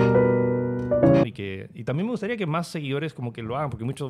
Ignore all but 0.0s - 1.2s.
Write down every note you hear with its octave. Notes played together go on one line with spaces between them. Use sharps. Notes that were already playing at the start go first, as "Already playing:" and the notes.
Already playing: B2 G3 A#4
B4
D5
C#3 E3 G3 C#5